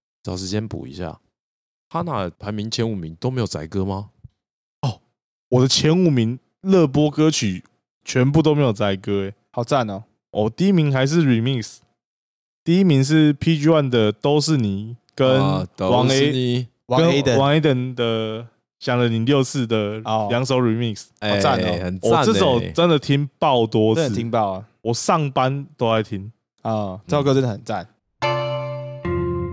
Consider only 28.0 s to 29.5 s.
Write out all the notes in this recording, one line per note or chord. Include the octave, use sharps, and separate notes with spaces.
C3 F4 A4 D5
E2 G2 C3 F3